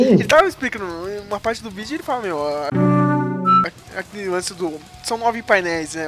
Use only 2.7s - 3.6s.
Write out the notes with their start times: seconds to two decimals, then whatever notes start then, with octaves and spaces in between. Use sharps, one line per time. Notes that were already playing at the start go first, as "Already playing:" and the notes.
2.72 C3 F#3 D4
3.46 E6